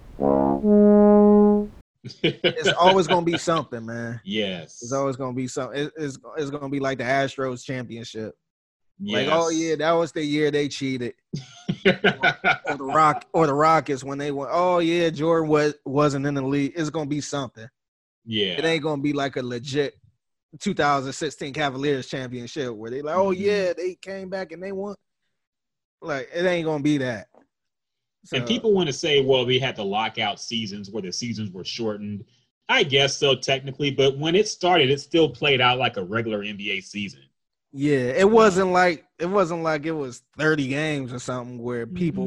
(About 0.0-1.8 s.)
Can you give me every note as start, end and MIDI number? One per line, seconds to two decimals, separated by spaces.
0.20 0.52 37
0.63 1.61 56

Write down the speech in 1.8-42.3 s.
it's always gonna be something, man. Yes, it's always gonna be something. It's it's gonna be like the Astros championship. Yes. Like, oh yeah, that was the year they cheated. or, or, the Rock or the Rockets when they went, oh yeah, Jordan was wasn't in the league. It's gonna be something. Yeah. It ain't gonna be like a legit 2016 Cavaliers championship where they like, oh mm-hmm. yeah, they came back and they won. Like it ain't gonna be that. So, and people want to say, well, we had the lockout seasons where the seasons were shortened. I guess so technically, but when it started, it still played out like a regular NBA season. Yeah, it wasn't like it wasn't like it was 30 games or something where people